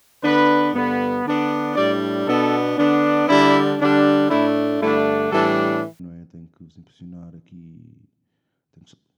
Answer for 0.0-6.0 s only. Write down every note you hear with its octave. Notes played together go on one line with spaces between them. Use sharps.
D3 B3 D4 B4
G2 D3 B3
D3 B3 D4
A2 G3 D4 D5
B2 B3 D4 A4
D3 B3 D4
D3 G3 D4 E4
D3 G3 D4
A2 A3 D4 E4
G2 D3 A3 D4 E4
A2 E3 G3 D4 A4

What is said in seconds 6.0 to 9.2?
não é? Tenho que vos impressionar aqui, tenho que